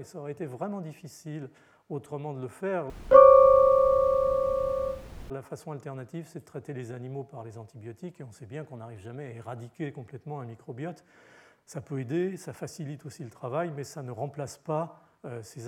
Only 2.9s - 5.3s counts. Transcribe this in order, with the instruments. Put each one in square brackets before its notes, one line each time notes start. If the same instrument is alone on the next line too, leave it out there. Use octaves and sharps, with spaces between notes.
[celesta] C5 C#5 C#6 D6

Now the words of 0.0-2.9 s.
Et ça aurait été vraiment difficile autrement de le faire.